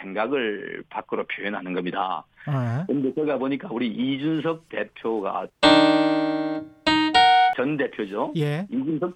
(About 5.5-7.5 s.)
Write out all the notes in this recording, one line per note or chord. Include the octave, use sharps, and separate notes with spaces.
D#3 D4
D#4
A#4 F#5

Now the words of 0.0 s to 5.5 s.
생각을 밖으로 표현하는 겁니다. 아, 근데 제가 보니까 우리 이준석 대표가